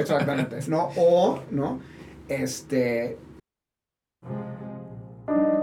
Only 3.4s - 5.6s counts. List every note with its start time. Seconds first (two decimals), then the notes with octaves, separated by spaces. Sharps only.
4.24 C3 F3 G#3
4.85 A#1
5.28 F3 G3 D4 D#4